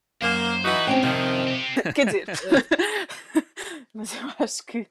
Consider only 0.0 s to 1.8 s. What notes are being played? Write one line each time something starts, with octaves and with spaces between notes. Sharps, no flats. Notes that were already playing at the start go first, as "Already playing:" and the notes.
F#2 A#3 C5
E3 D#4 F#4 B4
C#3 C4 C#4 G4 G5
F#2 C3 D#3 F3 F#3
C4 G4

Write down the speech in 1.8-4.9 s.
Quer dizer, mas eu acho que.